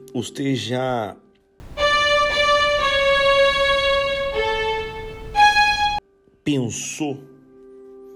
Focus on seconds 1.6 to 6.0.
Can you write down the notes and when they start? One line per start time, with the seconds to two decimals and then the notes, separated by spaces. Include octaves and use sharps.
1.79 D5
2.30 D5
2.81 C#5
4.34 A4
5.36 G#5